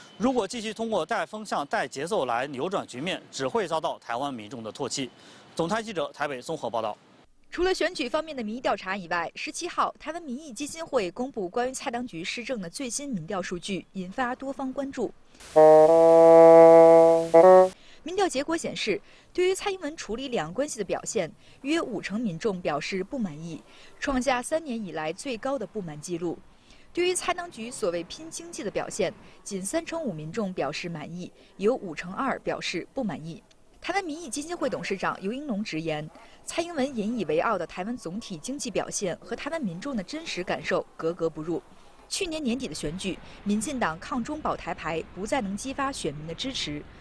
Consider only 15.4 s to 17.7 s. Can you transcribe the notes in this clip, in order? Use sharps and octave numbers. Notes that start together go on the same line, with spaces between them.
D#3
E3
E3
F#3